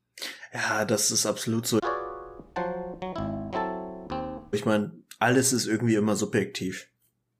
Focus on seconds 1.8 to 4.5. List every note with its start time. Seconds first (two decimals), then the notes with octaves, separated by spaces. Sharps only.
1.82 F4 F#4 G#4 B4 C#5 D5
2.56 F3 F#3 C5 F#5 A5
3.02 F#3
3.16 G#1 E4
3.53 F#3 C4 E4 A4 A5
4.10 D#2 C4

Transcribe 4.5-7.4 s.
Ich meine, alles ist irgendwie immer subjektiv.